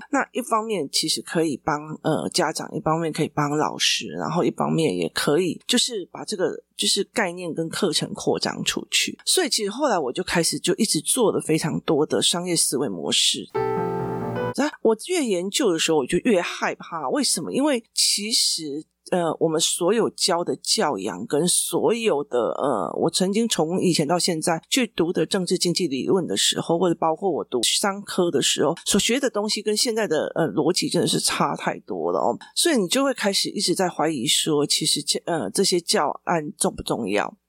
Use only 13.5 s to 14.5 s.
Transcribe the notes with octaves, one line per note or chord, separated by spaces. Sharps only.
B1 G4 A4
F3
B1
A#2
B4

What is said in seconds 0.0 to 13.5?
那一方面其实可以帮呃家长，一方面可以帮老师，然后一方面也可以就是把这个。就是概念跟课程扩张出去，所以其实后来我就开始就一直做了非常多的商业思维模式。